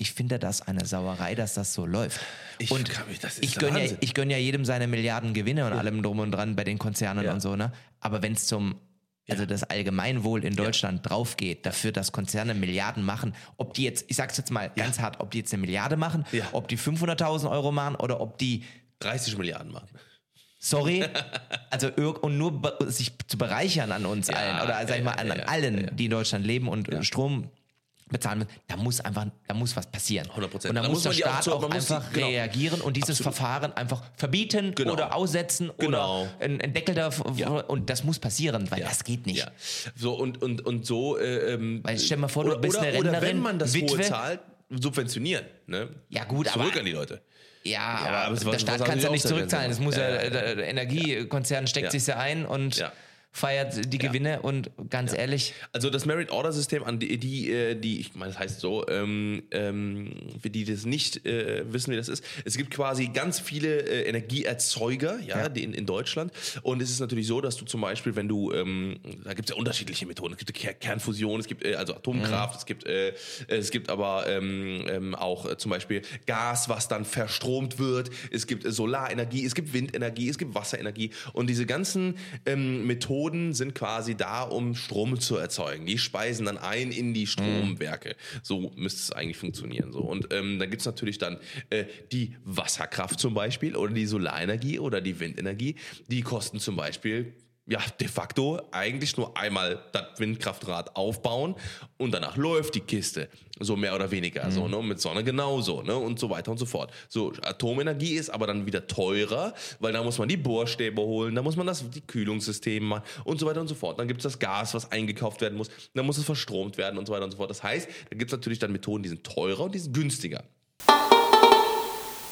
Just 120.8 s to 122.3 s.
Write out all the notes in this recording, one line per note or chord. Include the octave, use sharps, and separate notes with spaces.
D4
A#4
A4
A#4
A4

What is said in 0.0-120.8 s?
Ich finde das eine Sauerei, dass das so läuft. Ich und kann mich- das ist ich gönne ja, ich gönn ja jedem seine Milliarden Gewinne und allem drum und dran bei den Konzernen Ja. und so, ne? Aber wenn es zum also das Allgemeinwohl in Deutschland drauf geht, dafür, dass Konzerne Milliarden machen, ob die jetzt, ich sag's jetzt mal ganz hart, ob die jetzt eine Milliarde machen, Ja. ob die 500.000 Euro machen oder ob die 30 Milliarden machen. Sorry, also und nur sich zu bereichern an uns Ja, allen oder sag ich mal an, ja, an ja, allen, ja. die in Deutschland leben und Strom bezahlen müssen. Da muss einfach, da muss was passieren. 100%. Und da, Da muss muss der auch Staat auch, man muss die- einfach genau. reagieren und dieses Absolut. Verfahren einfach verbieten Genau. oder aussetzen Genau. oder einen Deckel da Ja. und das muss passieren, weil das geht nicht. Ja. So und und und so. Äh, ähm, Weil stell mal vor, du oder, bist oder, eine oder wenn Rentnerin, man das Witwe. hohe zahlt, subventionieren. Ne? Ja, gut, Zurück aber- an die Leute. Ja, aber aber der Staat kann es ja nicht zurückzahlen. Es muss ja, Energiekonzern steckt sich ja ein und Ja. Feiert die Gewinne und ganz ehrlich, Also das Merit Order System, an die, die, äh, die ich meine, das heißt so, ähm, ähm, für die das nicht äh, wissen, wie das ist. Es gibt quasi ganz viele äh, Energieerzeuger, ja, Ja. Die in, in Deutschland. Und es ist natürlich so, dass du zum Beispiel, wenn du, ähm, da gibt es ja unterschiedliche Methoden. Es gibt Ker Kernfusion, es gibt äh, also Atomkraft, es gibt, äh, es gibt aber ähm, ähm, auch äh, zum Beispiel Gas, was dann verstromt wird. Es gibt Solarenergie, es gibt Windenergie, es gibt Wasserenergie. Und diese ganzen ähm, Methoden sind quasi da, um Strom zu erzeugen. Die speisen dann ein in die Stromwerke. So müsste es eigentlich funktionieren. So. Und ähm, da gibt's natürlich dann äh, die Wasserkraft zum Beispiel oder die Solarenergie oder die Windenergie. Die kosten zum Beispiel ja, de facto eigentlich nur einmal das Windkraftrad aufbauen und danach läuft die Kiste. So mehr oder weniger. So, ne? Mit Sonne genauso, ne? Und so weiter und so fort. So, Atomenergie ist aber dann wieder teurer, weil da muss man die Bohrstäbe holen, da muss man das, die Kühlungssysteme machen und so weiter und so fort. Dann gibt's das Gas, was eingekauft werden muss, dann muss es verstromt werden und so weiter und so fort. Das heißt, da gibt's natürlich dann Methoden, die sind teurer und die sind günstiger.